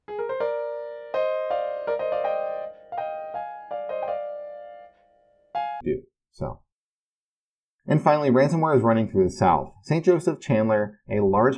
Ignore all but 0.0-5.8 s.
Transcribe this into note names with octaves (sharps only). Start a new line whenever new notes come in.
G#4
A#4
C5
A#4 D5
C5 D#5
D5 F5
A#4 D5
C5 D#5
D5 F5
D#5 G5
F5
D#5 G5
F5 G#5
D5 F5
C5 D#5
G5
D5 F5
F5 G#5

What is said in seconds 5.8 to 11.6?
do. So and finally, ransomware is running through the South. St. Joseph Candler, a large